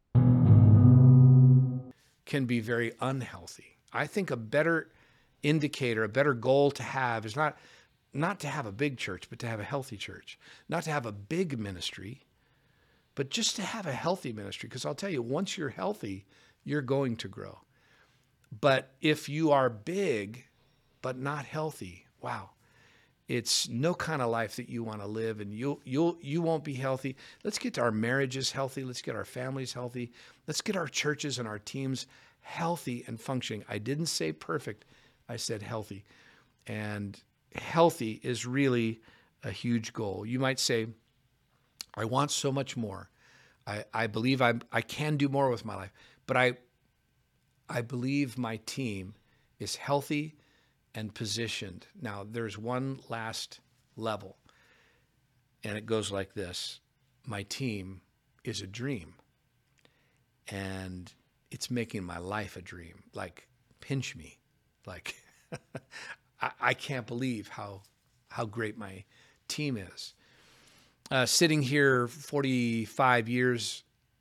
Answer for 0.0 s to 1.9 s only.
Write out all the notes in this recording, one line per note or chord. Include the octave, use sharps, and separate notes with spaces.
B2 E3
G#2 B2 D#3 E3
C3 B3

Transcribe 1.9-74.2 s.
can be very unhealthy. I think a better indicator, a better goal to have is not not to have a big church, but to have a healthy church. Not to have a big ministry, but just to have a healthy ministry because I'll tell you once you're healthy, you're going to grow. But if you are big but not healthy, wow, it's no kind of life that you want to live and you'll you'll you won't be healthy. Let's get our marriages healthy. Let's get our families healthy. Let's get our churches and our teams healthy and functioning. I didn't say perfect i said healthy. And healthy is really a huge goal. You might say i want so much more i, I believe i I can do more with my life but i i believe my team is healthy and positioned. Now, there's one last level, and it goes like this My team is a dream, and it's making my life a dream. Like, pinch me. Like, I, I, can't believe how, how great my team is. Uh, sitting here 45 years